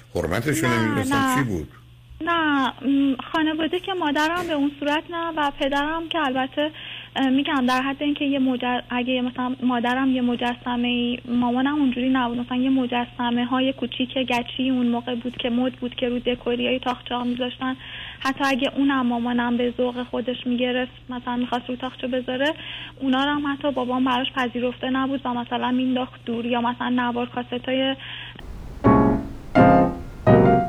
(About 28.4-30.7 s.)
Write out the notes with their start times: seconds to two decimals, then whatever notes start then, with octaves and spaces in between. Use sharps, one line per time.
28.84 C2 A#2 G#3 C#4 C#6
29.55 C#2 C#3 F3 C4 D#4 F5
30.27 C#2 C3 F#3 A#3 D#5
30.45 F5